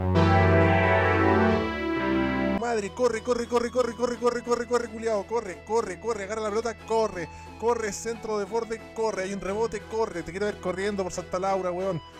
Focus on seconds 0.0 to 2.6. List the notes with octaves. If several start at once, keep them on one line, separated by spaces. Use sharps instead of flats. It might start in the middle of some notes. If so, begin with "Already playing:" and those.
Already playing: F#2
E3 A3 E4 G4
F#2 E4 G4
F#4 A4
E3 A3 E4
D2 E4
C3 G3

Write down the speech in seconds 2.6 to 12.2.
madre. Corre, corre, corre, corre, corre, corre, corre, corre, culiado. Corre, corre, corre, agarra la pelota, corre. Corre, centro de borde, corre. Hay un rebote, corre. Te quiero ver corriendo por Santa Laura, weón.